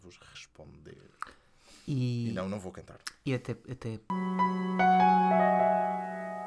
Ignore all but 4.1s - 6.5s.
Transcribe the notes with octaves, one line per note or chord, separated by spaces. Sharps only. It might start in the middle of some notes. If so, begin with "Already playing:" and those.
Already playing: F#3 B5
B5
F#5
G#5
E5
D#5
E5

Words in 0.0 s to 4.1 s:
vos responder. E, e não, não vou cantar. E até, até,